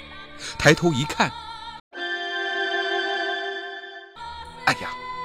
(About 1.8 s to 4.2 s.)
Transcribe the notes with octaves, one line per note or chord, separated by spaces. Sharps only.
F4 G4 G6 A6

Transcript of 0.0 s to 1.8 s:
抬头一看，